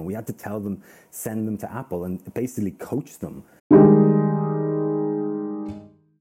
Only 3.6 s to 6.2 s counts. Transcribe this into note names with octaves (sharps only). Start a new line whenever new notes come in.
D#3 G3 G#3 D#4 G4